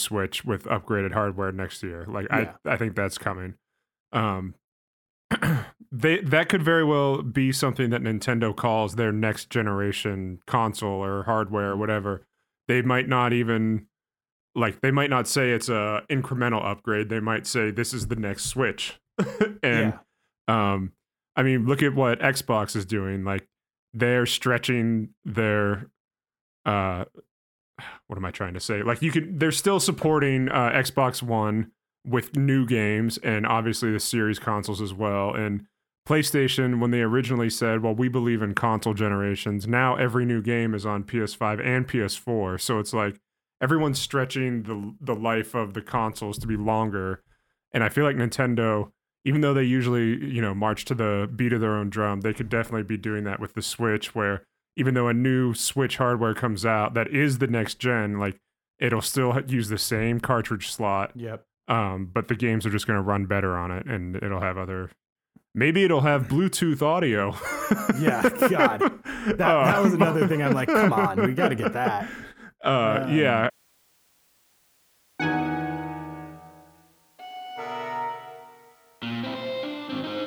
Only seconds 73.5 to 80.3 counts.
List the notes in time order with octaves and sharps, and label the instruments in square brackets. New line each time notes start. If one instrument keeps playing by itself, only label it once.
[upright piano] E2 D#3 [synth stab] F#5 G#5
[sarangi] F#5
[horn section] B2 D3 E5 [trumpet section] A#4
[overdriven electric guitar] A#2
C4 E4
C5
D4
G#2 C4
D#4 C5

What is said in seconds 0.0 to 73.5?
Switch with upgraded hardware next year. Like Yeah. I I think that's coming. Um, they that could very well be something that Nintendo calls their next generation console or hardware or whatever. They might not even like they might not say it's a incremental upgrade. They might say this is the next Switch. and um I mean, look at what Xbox is doing. Like they're stretching their uh what am I trying to say? Like you can they're still supporting uh Xbox One with new games and obviously the series consoles as well. And PlayStation, when they originally said, well, we believe in console generations, now every new game is on PS5 and PS4. So it's like everyone's stretching the the life of the consoles to be longer. And I feel like Nintendo, even though they usually, you know, march to the beat of their own drum, they could definitely be doing that with the Switch, where even though a new Switch hardware comes out that is the next gen, like it'll still use the same cartridge slot Yep. um, but the games are just going to run better on it, and it'll have other. Maybe it'll have Bluetooth audio. Yeah, God. That, that was another thing I'm like, come on, we got to get that. Uh, Um, yeah,